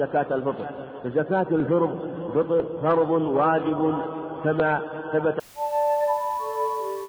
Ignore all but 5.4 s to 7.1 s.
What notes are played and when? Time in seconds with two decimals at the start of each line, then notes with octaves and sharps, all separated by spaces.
5.56 D5 A5
6.05 B5
6.40 A4 D5 B5 C#6
6.78 G4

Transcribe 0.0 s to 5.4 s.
زكاة الفطر. فزكاة الفطر فرض واجب كما ثبت